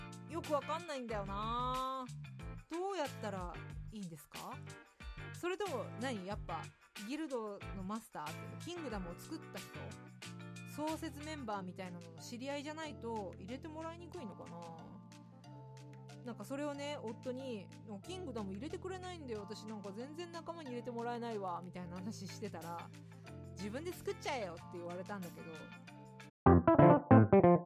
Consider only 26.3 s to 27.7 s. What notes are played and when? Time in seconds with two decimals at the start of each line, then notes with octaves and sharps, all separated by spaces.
26.46 F2 G4
26.67 E4
26.79 D3 F3 E4
26.90 D4
27.11 A2 C4
27.33 G3
27.44 F3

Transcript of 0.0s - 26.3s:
よくわかんないんだよな。どうやったらいいんですか？それとも何？やっぱギルドのマスターっていうの？キングダムを作った人？創設メンバーみたいなのの知り合いじゃないと入れてもらいにくいのかな？なんかそれをね夫に「キングダム入れてくれないんだよ。私なんか全然仲間に入れてもらえないわ」みたいな話してたら「自分で作っちゃえよ」って言われたんだけど